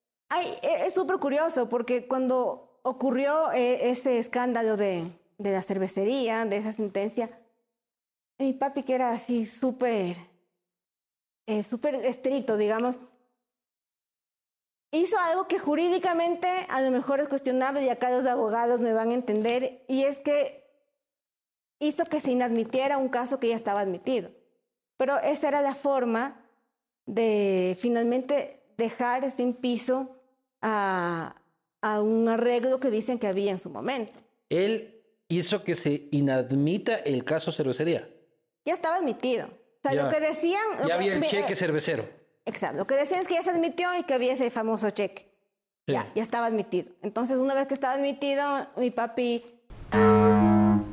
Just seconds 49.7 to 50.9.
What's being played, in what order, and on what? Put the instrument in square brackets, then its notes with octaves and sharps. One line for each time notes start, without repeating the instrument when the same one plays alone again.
[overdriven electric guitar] G#2 [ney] A4
[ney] E4
D#4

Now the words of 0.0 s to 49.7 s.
e, es súper curioso porque cuando ocurrió eh, ese escándalo de, de la cervecería, de esa sentencia, mi papi que era así súper, eh, súper estricto, digamos, hizo algo que jurídicamente a lo mejor es cuestionable y acá los abogados me van a entender, y es que hizo que se inadmitiera un caso que ya estaba admitido. Pero esa era la forma de finalmente dejar sin piso a, a un arreglo que dicen que había en su momento. Él hizo que se inadmita el caso cervecería. Ya estaba admitido. Sea, lo que decían... Ya había el cheque cervecero. Exacto. Lo que decían es que ya se admitió y que había ese famoso cheque. Ya, ya estaba admitido. Entonces, una vez que estaba admitido, mi papi